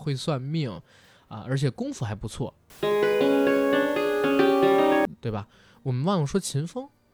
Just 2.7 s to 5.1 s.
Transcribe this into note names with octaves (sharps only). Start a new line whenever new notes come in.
G#3
B4
C#4
C#5
D4
G#4
C#4
G4
G3
D#4
C#5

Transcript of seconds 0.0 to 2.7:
会算命啊，而且功夫还不错，